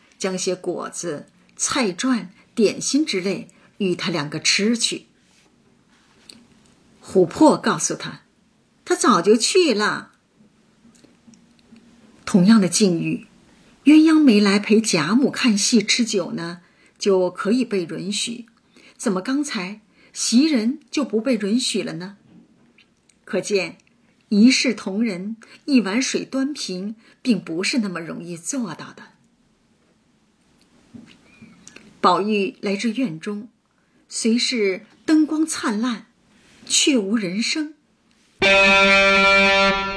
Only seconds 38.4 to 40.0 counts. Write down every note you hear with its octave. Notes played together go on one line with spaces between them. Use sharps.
G4 D5